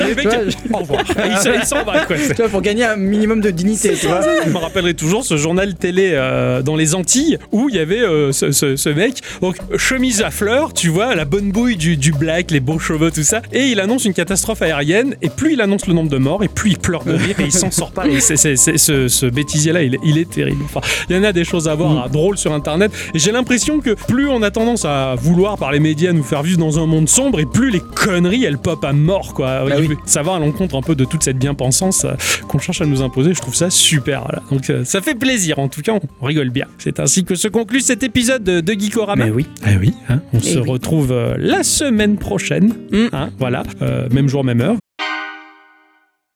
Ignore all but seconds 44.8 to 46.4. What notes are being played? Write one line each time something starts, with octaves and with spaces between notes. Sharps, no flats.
D#4 G4 F#5 C6 F#6 D7